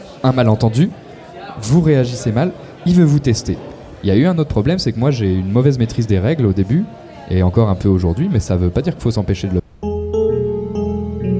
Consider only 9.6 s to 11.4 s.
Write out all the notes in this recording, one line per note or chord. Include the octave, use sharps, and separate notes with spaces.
E2 G#3 G#4
A3 A4
B2 F#3
E2 G#3 G#4
B2 F#3